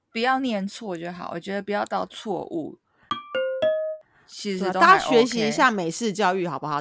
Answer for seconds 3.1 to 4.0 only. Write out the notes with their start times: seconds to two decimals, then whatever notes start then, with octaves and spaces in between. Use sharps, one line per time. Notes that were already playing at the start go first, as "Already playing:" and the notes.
3.11 D6
3.35 C5
3.62 D#5